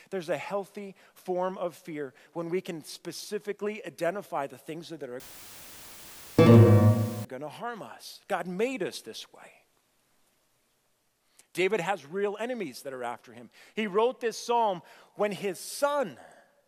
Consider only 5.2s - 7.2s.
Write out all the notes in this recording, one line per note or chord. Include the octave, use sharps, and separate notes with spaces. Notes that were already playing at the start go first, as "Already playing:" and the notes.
E3
A#2
G#2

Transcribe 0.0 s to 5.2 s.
There's a healthy form of fear when we can specifically identify the things that are